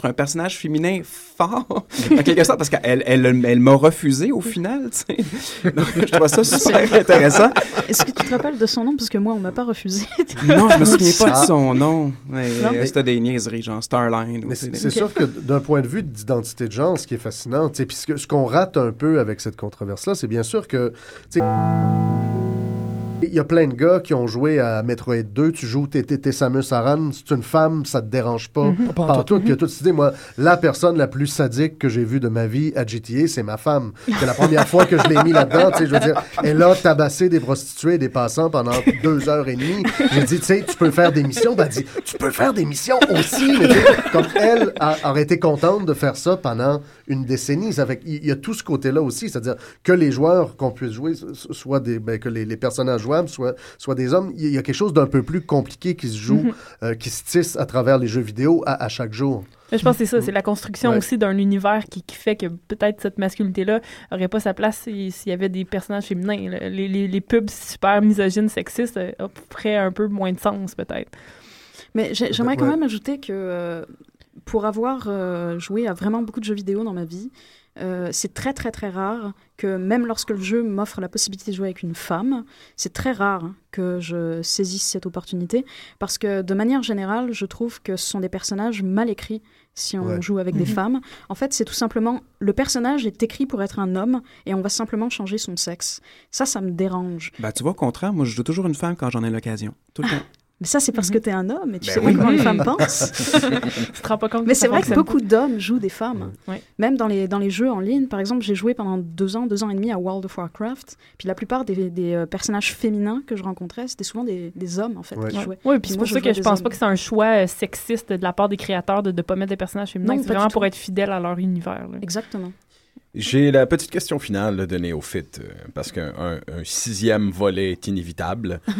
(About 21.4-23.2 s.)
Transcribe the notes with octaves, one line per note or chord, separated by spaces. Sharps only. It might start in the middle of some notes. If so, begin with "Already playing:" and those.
Already playing: A2 B4
E3
A2
B2
F#3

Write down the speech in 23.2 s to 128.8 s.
sais, il y a plein de gars qui ont joué à Metroid 2, tu joues, t'es Samus Aran, c'est une femme, ça te dérange pas. Mm -hmm. Par tout, puis toute idée, moi, la personne la plus sadique que j'ai vue de ma vie à GTA, c'est ma femme. C'est la première fois que je l'ai mis là-dedans, tu sais, je veux dire, elle a tabassé des prostituées et des passants pendant deux heures et demie. J'ai dit, tu sais, tu peux faire des missions. Ben, elle dit, tu peux faire des missions aussi. Mais comme elle a, aurait été contente de faire ça pendant une décennie. Il y a tout ce côté-là aussi, c'est-à-dire que les joueurs qu'on puisse jouer, soit des, ben, que les, les, personnages jouables soient, soient des hommes. Il y a quelque chose d'un peu plus compliqué qui se joue, mm -hmm. euh, qui se tisse à travers les jeux vidéo à, à chaque jour. Mais je pense que c'est ça, c'est la construction ouais. aussi d'un univers qui, qui, fait que peut-être cette masculinité-là aurait pas sa place s'il y avait des personnages féminins. Les, les, les, pubs super misogynes, sexistes, euh, feraient un peu moins de sens peut-être. Mais j'aimerais quand même ajouter que euh, pour avoir euh, joué à vraiment beaucoup de jeux vidéo dans ma vie, euh, c'est très très très rare que même lorsque le jeu m'offre la possibilité de jouer avec une femme, c'est très rare que je saisisse cette opportunité parce que de manière générale, je trouve que ce sont des personnages mal écrits si on joue avec des mhm. femmes. En fait, c'est tout simplement le personnage est écrit pour être un homme et on va simplement changer son sexe. Ça, ça me dérange. Bah, tu vois, au contraire, moi, je joue toujours une femme quand j'en ai l'occasion. Tout le temps. Mais ça, c'est parce que mhm. tu es un homme et tu ben sais pas comment les femmes pensent. tu te rends pas compte Mais c'est vrai que beaucoup d'hommes jouent des femmes. Même dans les, dans les jeux en ligne, par exemple, j'ai joué pendant deux ans, deux ans et demi à World of Warcraft. Puis la plupart des, des euh, personnages féminins que je rencontrais, c'était souvent des, des, hommes, en fait, qui jouaient. Oui, puis c'est pour ça que je pense pas que c'est un choix euh, sexiste de la part des créateurs de ne pas mettre des personnages féminins. C'est vraiment pour être fidèle à leur univers. Exactement. J'ai la petite question finale de Néophyte, euh, parce qu'un sixième volet est inévitable.